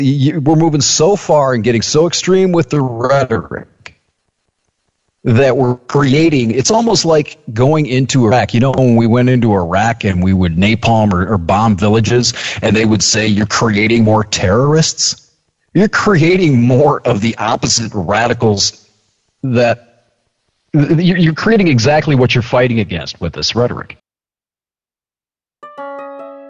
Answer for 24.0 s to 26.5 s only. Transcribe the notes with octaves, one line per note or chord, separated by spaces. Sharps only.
D5
C#4
D#5
E5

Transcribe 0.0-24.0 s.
You- we're moving so far and getting so extreme with the rhetoric that we're creating. It's almost like going into Iraq. You know, when we went into Iraq and we would napalm or, or bomb villages, and they would say, You're creating more terrorists? You're creating more of the opposite radicals that you're you're creating exactly what you're fighting against with this rhetoric.